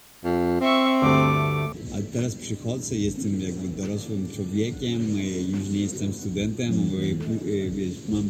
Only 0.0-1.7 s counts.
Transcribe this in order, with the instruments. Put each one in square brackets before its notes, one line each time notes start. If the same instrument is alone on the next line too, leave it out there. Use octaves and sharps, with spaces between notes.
[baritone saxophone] F2
[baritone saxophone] C4 [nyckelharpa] E5 C#6
[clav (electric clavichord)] D2 G2 [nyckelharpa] A3 D6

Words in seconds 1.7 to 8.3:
a teraz przychodzę, jestem jakby dorosłym człowiekiem, e, już nie jestem studentem, e, e, mam